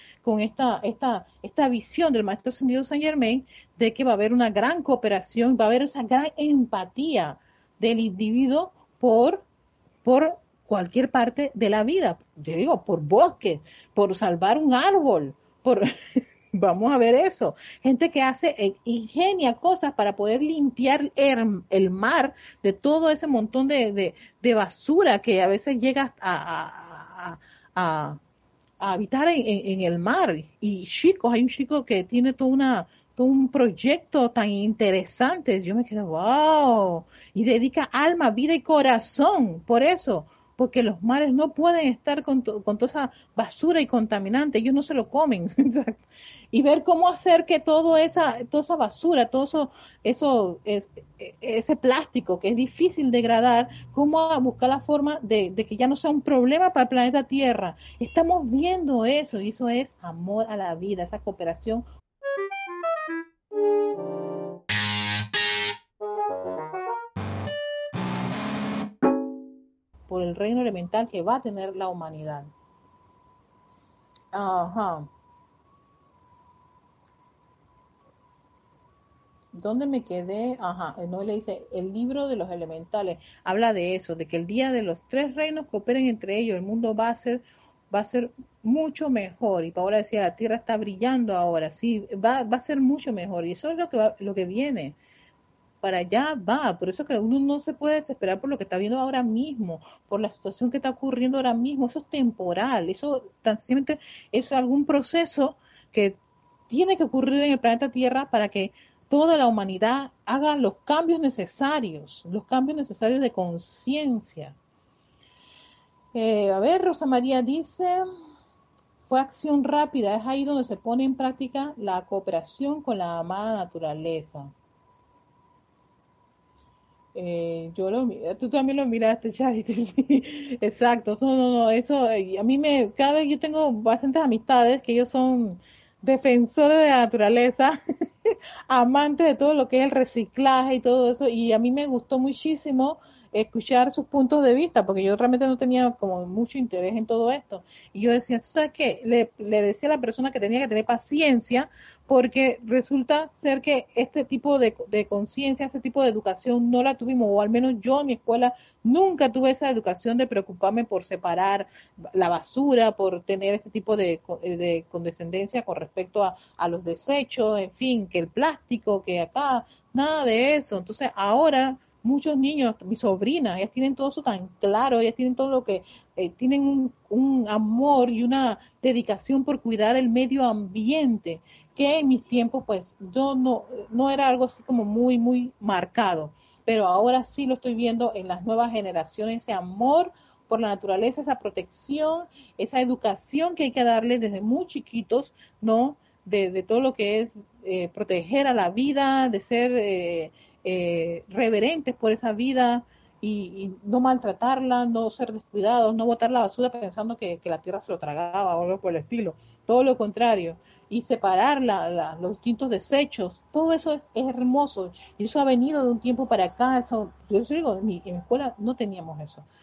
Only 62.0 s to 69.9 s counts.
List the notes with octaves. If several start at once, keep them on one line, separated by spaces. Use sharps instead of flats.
C#5
G4
G5
F4
E5
D#5
E4
D4 G#4
D3 F3 D#4 G4 D5
G#2
G#4 A#5
G#3
G#4
F#2
F#2
D#3
F#4
A#4
G2 A3
D5
B2 F#3 G3 E4 A5
G#3 A3 B3 C#4 D#5
C4 D#4 F#4 A4 C#5 G#5